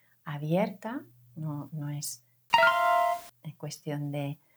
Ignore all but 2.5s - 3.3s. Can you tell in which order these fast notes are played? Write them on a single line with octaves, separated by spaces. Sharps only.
A#5 E5 F6 C6 F5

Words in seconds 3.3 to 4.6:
cuestión de